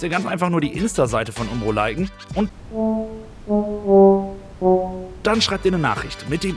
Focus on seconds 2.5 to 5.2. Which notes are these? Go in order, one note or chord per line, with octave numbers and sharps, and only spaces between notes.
A3
G#3
G3
F#3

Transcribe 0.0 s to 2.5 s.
ihr ganz einfach nur die Insta-Seite von Umbro liken und